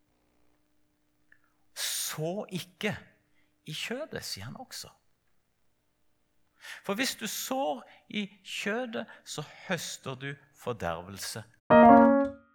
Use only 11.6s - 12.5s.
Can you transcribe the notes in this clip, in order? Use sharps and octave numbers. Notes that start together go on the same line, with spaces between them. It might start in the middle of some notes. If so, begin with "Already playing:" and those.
A#3 D#5
F5
C#4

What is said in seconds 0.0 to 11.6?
Så ikke i kjødet, sier han også. For hvis du sår i kjødet, så høster du fordervelse